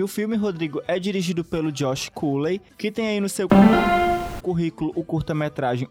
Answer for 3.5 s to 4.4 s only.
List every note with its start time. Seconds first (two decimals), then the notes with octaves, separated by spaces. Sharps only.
3.51 G3
3.62 A3
3.73 F4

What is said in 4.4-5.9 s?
currículo o curta-metragem